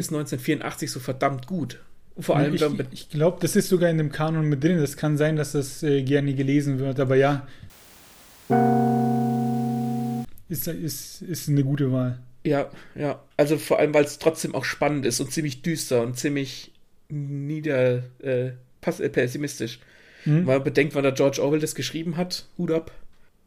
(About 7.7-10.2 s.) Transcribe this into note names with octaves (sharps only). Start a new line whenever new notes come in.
C3 A#3 F#5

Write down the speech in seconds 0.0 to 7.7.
ist 1984 so verdammt gut. Vor allem, ich, ich glaube, das ist sogar in dem Kanon mit drin. Das kann sein, dass das äh, gerne gelesen wird, aber ja,